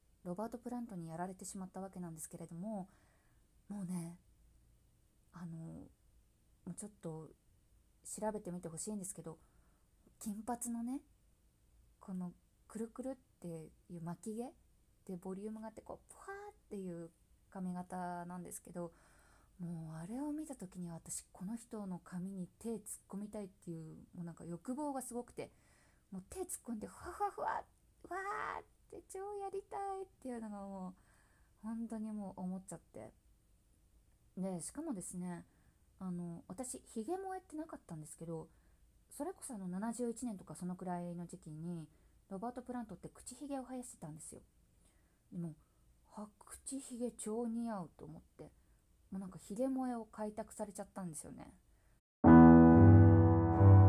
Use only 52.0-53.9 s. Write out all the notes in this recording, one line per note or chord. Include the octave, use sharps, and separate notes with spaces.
E2 E3 B3
G2
G2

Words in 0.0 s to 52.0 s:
ロバート・プラントにやられてしまったわけなんですけれどももうねあのもうちょっと調べてみてほしいんですけど金髪のねこのくるくるっていう巻き毛でボリュームがあってこうプワーっていう髪型なんですけどもうあれを見た時には私この人の髪に手突っ込みたいっていうもうなんか欲望がすごくてもう手突っ込んでふわふわふわわってって超やりたいっていうのがもう本当にもう思っちゃって。でしかもですねあの私ひげ萌えってなかったんですけど それこそあの71年とかそのくらいの時期に ロバート・プラントって口ひげを生やしてたんですよ。でもは口ひげ超似合うと思ってもうなんかひげ萌えを開拓されちゃったんですよね。